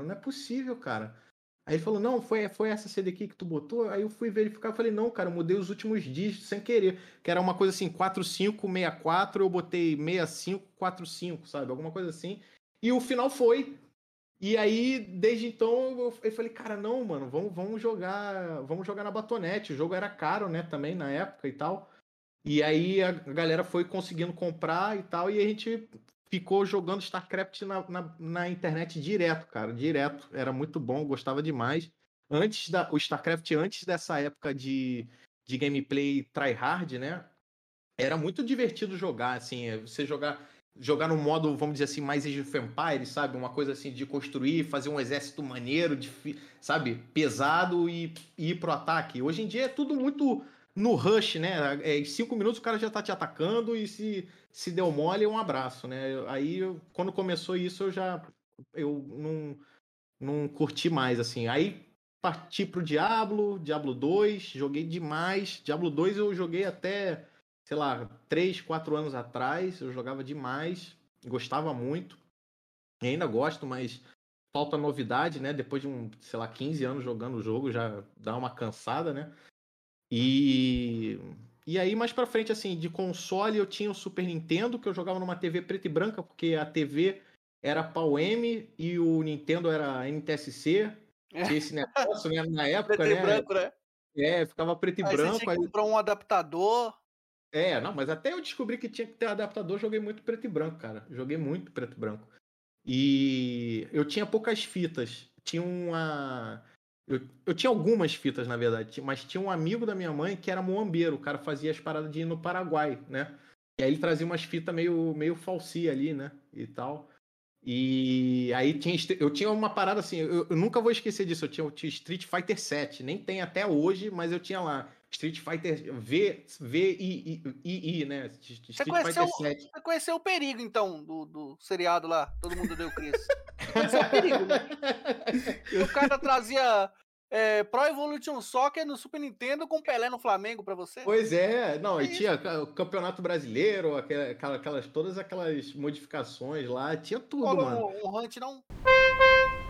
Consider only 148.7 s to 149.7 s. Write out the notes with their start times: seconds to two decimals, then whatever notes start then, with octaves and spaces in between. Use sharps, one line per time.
148.86 C5
149.20 C5